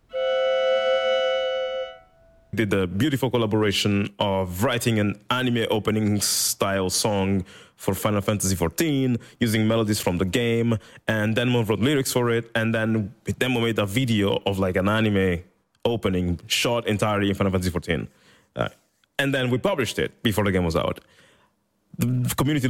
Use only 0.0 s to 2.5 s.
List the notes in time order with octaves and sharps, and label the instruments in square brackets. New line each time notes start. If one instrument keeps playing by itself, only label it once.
[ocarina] C5 [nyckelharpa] E5 F#5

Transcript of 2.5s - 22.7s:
did a beautiful collaboration of writing an anime opening style song for Final Fantasy XIV using melodies from the game, and Denmo wrote lyrics for it, and then Denmo made a video of like an anime opening shot entirely in Final Fantasy XIV, uh, and then we published it before the game was out. The community